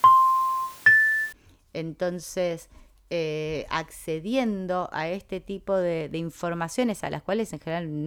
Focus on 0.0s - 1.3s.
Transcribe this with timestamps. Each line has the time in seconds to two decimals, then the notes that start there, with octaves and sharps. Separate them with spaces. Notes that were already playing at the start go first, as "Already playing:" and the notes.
0.04 C6
0.86 A6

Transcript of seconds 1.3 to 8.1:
Entonces, eh, accediendo a este tipo de, informaciones a las cuales en general